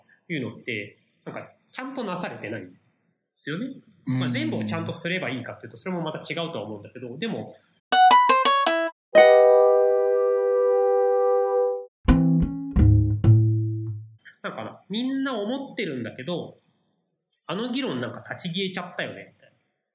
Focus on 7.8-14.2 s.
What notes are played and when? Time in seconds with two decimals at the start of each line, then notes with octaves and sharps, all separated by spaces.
7.92 F#5
8.11 B5
8.29 C5
8.45 C#5
8.66 E4
9.15 G4 B4 D#5 F#5
12.08 E3 C4
12.42 C#4
12.76 D2 G#2
13.24 A2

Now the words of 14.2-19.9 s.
なんかな、みんな思ってるんだけど、あの議論なんか立ち消えちゃったよね、みたいな。